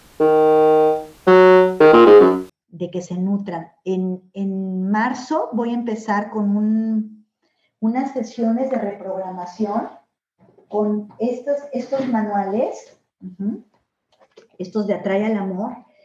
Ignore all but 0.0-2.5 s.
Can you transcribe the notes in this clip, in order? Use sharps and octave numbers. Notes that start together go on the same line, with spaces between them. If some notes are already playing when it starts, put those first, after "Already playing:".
D#3
F#3
D#3
A#2
G#2
F#2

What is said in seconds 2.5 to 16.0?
de que se nutran. En, en, marzo voy a empezar con un, unas sesiones de reprogramación con estos, estos manuales, estos de Atrae al Amor,